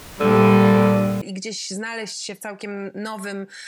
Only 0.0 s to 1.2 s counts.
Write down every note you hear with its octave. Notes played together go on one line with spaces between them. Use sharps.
A#2 D3 G3